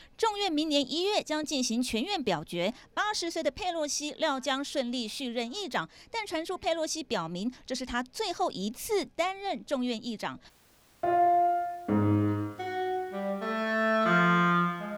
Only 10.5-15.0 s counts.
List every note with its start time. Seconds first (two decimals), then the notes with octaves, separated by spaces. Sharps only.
11.03 F4
11.88 G#2
12.59 F#4
13.12 G3
13.41 A3
14.05 F3
14.80 G#3